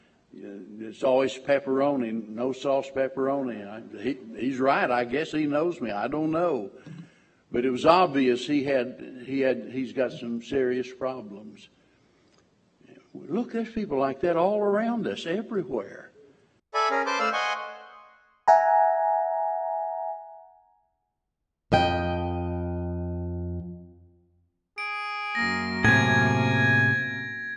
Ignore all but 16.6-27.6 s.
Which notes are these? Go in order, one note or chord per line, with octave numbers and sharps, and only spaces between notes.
A4 D5 E5 G#5 B5
C#4 G#4 A#4
B4 C5 A5 C6 D6
A3 C5 D5 F5 E6
D#5 F#5 G#5 C6 C#6
E5 F#5 G#5 A#5
F2 D#5 G5
G#4 D7
F#2 A#3 A#6
A2 C3 G#5 G#6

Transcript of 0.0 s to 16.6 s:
uh, it's always pepperoni, no sauce pepperoni. I, he, he's right. I guess he knows me. I don't know, but it was obvious he had he had he's got some serious problems. Look, there's people like that all around us, everywhere.